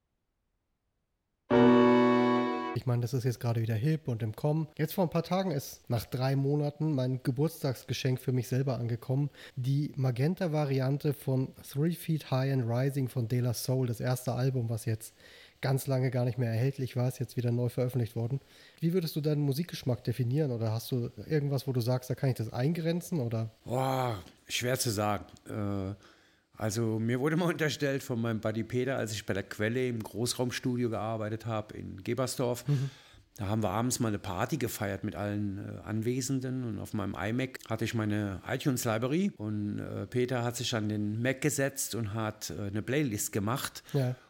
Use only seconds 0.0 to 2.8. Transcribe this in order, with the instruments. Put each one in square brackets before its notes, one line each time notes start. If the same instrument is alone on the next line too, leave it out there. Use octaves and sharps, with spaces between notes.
[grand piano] B2 [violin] E4 F#4 [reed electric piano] A#4 D5